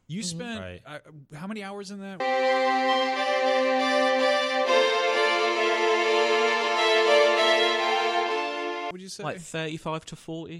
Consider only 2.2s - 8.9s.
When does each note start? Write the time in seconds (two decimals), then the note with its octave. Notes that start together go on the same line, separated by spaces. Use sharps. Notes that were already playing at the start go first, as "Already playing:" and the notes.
Already playing: C4 G4
2.41 C6
2.86 C6
3.16 D5
3.46 D5
3.76 D5
4.22 D5
4.66 A#3 F4 A4 C5
5.11 D5
5.56 E5
6.02 D5
6.46 D5
6.77 E5
7.06 D5
7.37 E5
7.81 G5
8.26 D4 F4 A4 A5